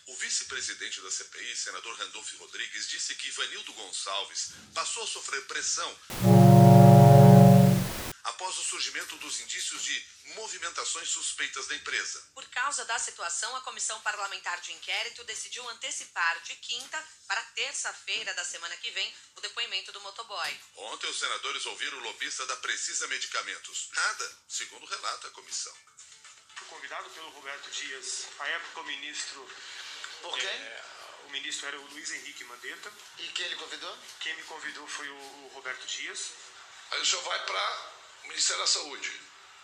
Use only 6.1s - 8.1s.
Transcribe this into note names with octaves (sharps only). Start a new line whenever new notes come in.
A#2 C#3 F#3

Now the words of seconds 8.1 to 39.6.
após o surgimento dos indícios de movimentações suspeitas da empresa. Por causa da situação, a comissão parlamentar de inquérito decidiu antecipar de quinta para terça-feira da semana que vem o depoimento do motoboy. Ontem os senadores ouviram o lobista da Precisa Medicamentos. Nada, segundo relata a comissão. Fui convidado pelo Roberto Dias, à época o ministro. Por quem? É, o ministro era o Luiz Henrique Mandetta. E quem ele convidou? Quem me convidou foi o Roberto Dias. Aí o senhor vai para o Ministério da Saúde,